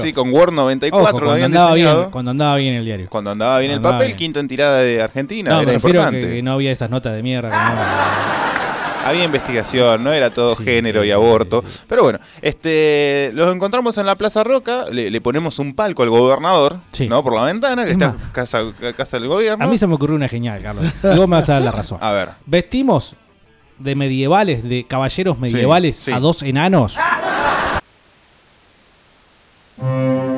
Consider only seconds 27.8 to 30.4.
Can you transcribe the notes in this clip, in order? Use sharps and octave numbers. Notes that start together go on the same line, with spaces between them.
C3 C4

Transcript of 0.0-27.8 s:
Sí, con Word 94 Ojo, lo cuando habían andaba, diseñado. bien, cuando andaba bien el diario. Cuando andaba bien el Andaba papel, bien. quinto en tirada de Argentina, No, era importante. que no había esas notas de mierda. que no- Había investigación, no era todo Sí, género sí, y aborto. sí. Pero bueno, este los encontramos en la Plaza Roca, le, le ponemos un palco al gobernador. ¿no? Por la ventana, que Es está más, casa, casa del gobierno. A mí se me ocurrió una genial, Carlos. Vos me vas a dar la razón. A ver, Vestimos de medievales, de caballeros medievales a dos enanos.